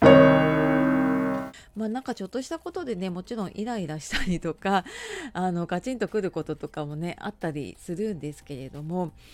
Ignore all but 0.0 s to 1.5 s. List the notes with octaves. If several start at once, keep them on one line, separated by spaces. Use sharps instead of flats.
C2 D#3 D#4 C#5